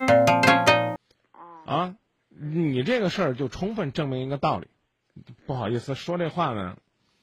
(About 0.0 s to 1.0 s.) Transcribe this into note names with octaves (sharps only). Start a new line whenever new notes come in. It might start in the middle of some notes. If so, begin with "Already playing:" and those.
Already playing: C4 C5
A#2
F3
F3 C#4 C5 C#5
A#2 D#4 D#5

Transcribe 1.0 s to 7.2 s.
哦，啊！你这个事儿就充分证明一个道理。不好意思，说这话呢，